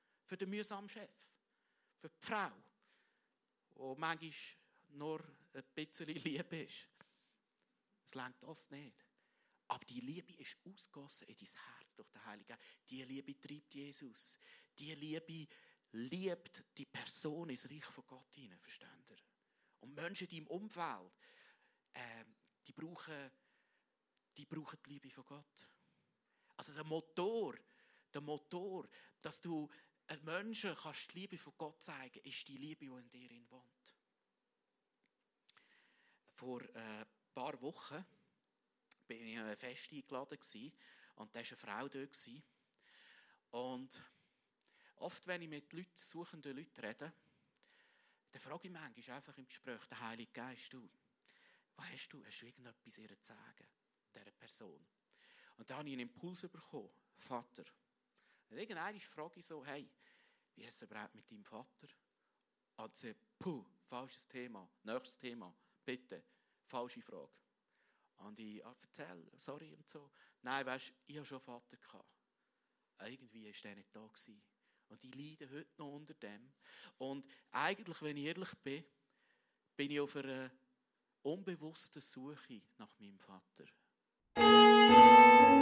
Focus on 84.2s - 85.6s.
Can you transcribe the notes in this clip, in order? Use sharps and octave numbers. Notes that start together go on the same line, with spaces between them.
A#3 G#4
B3 A4
C#4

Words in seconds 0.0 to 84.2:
für den mühsamen Chef, für die Frau, die manchmal nur ein bisschen Liebe ist. Es lenkt oft nicht. Aber die Liebe ist ausgossen in dein Herz durch den Heiligen. Die Liebe treibt Jesus. Die Liebe liebt die Person ins Reich von Gott hinein, versteht ihr? Und Menschen in deinem Umfeld, äh, die, brauchen, die brauchen die Liebe von Gott. Also der Motor, der Motor, dass du Menschen kannst die Liebe von Gott zeigen, ist die Liebe, die in dir wohnt. Vor äh, ein paar Wochen bin ich ein Fest eingeladen und da war eine Frau dort. Und oft, wenn ich mit Leuten, suchenden Leuten rede, dann frage ich manchmal einfach im Gespräch den Heiligen Geist, du, was hast du? Hast du irgendetwas ihr zu sagen, dieser Person? Und dann habe ich einen Impuls bekommen, Vater. Und irgendwann frage ich so, hey, wie ist es überhaupt mit deinem Vater? Und sie, puh, falsches Thema, nächstes Thema, bitte, falsche Frage. Und ich ah, erzähle, sorry und so. Nein, weißt du, ich hatte schon einen Vater. Gehabt. Irgendwie war der nicht da. Gewesen. Und ich leide heute noch unter dem. Und eigentlich, wenn ich ehrlich bin, bin ich auf einer unbewussten Suche nach meinem Vater.